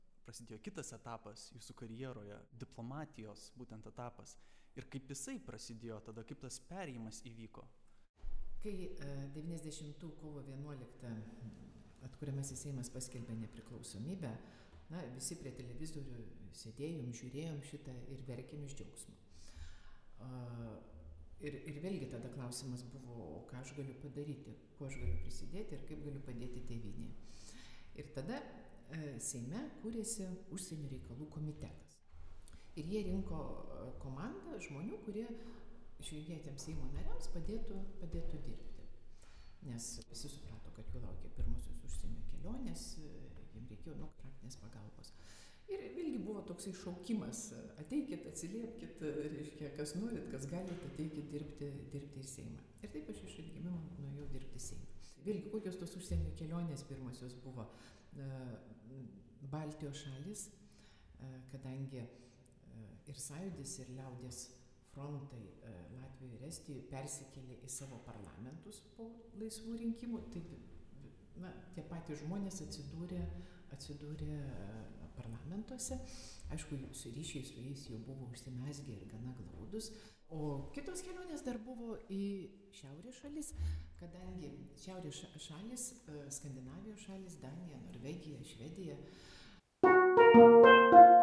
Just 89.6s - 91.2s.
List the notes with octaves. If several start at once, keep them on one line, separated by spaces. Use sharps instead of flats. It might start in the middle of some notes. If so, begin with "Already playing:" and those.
F#4
A#4
A#3
C5
F4